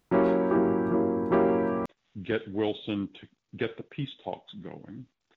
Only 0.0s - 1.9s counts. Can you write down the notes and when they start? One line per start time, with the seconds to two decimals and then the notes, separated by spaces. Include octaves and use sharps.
0.11 F#3 A#3 C#4 E4 G4
0.51 F#3 A#3 C#4 E4 G4
0.91 F#3 A#3 C#4 E4 G4
1.31 F#3 A#3 C#4 E4 G4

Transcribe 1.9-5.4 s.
get Wilson to get the peace talks going.